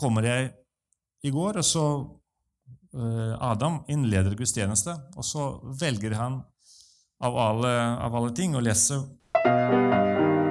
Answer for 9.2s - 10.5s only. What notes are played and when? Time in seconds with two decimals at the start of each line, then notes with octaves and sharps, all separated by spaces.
9.35 E5
9.45 B2 D#5 F5
9.69 G3 B3
9.92 G2 D#5 F5
10.15 D#3 G3